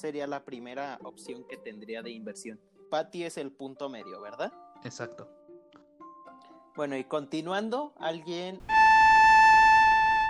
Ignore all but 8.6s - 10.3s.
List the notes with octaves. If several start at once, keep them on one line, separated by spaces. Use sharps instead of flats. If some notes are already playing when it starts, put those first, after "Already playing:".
A5